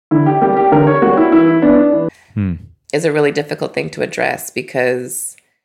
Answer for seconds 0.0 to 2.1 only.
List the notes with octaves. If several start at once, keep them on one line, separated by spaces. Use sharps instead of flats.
D3 E4
G4
G3 A#3 G4
G4
D3 A#4
C#5
G3 A#3 F#4
E4
E3 E4
B3 D4
E3